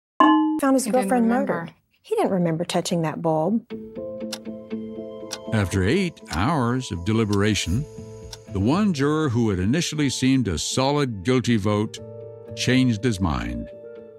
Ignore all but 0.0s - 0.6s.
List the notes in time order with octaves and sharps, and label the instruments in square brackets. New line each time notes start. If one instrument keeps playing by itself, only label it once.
[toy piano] D#4 C6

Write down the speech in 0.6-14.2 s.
found his He girlfriend murdered. He didn't remember touching that bulb. After eight hours of deliberation, the one juror who had initially seemed a solid guilty vote changed his mind.